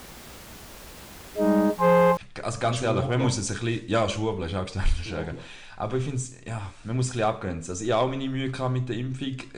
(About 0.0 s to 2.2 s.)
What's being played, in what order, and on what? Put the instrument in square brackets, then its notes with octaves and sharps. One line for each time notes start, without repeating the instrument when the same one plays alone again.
[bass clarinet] G3 [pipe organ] G#3 D#4
[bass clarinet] F3 [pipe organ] G#4 C5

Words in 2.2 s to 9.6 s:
du, also ganz ehrlich, man muss es ein bisschen, ja, Schwurbel ist auch sagen. Aber ich finde es, ja, man muss es ein bisschen abgrenzen. Also ich habe auch meine Mühe gehabt mit der Impfung,